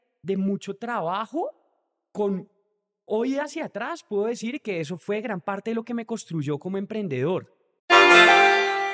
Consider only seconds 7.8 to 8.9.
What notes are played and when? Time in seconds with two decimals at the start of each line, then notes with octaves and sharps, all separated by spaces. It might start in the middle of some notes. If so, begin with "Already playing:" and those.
7.91 G2 F4
8.10 F3 A3
8.29 G4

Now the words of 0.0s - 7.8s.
de mucho trabajo con hoy hacia atrás puedo decir que eso fue gran parte de lo que me construyó como emprendedor.